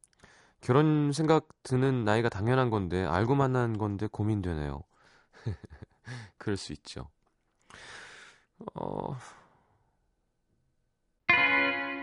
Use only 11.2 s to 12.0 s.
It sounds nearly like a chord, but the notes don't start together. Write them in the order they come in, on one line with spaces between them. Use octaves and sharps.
F4 B4 C#4